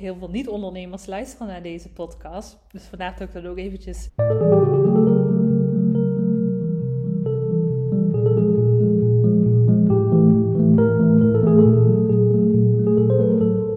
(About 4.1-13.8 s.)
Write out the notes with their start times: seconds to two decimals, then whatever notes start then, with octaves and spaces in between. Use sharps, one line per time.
4.19 A2 D5
4.30 A4
4.41 E3 G3 G#4
4.52 G4
4.62 C#3 F#4
4.74 G4
4.85 F#3 A3 G#4
4.96 A4
5.07 C#3 A#4
5.29 F#3 A3
5.50 C#3
5.73 F#3 A3
5.94 C#3 A#4
6.17 F#3 A3
6.38 C3
6.61 E3 G3
6.82 C3
7.04 E3 G3
7.26 C3 A4
7.48 E3 G3
7.70 C3
7.92 E3 G3
8.14 A#2 G#4
8.26 A4
8.36 F3 G#3 G#4
8.58 A#2
8.81 F3 G#3
9.02 A#2
9.24 F3 G#3
9.46 A#2
9.68 F3 G#3
9.90 A2 G4
10.12 E3 A3
10.33 A2
10.55 E3 A3
10.78 A2 A#4
11.00 E3 A3
11.21 A2 A#4
11.35 A4
11.43 E3 A3 G#4
11.59 A4
11.65 A#2
11.87 F#3 A3
12.09 A#2 G#4
12.31 F#3 A3
12.54 A#2
12.75 F#3 A3
12.87 G#4
12.97 A#2 A4
13.10 C5
13.19 F#3 A3 B4
13.30 A#4
13.41 A2 A4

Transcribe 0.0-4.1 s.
heel veel niet-ondernemers luisteren naar deze podcast. Dus vandaar dat ik dat ook eventjes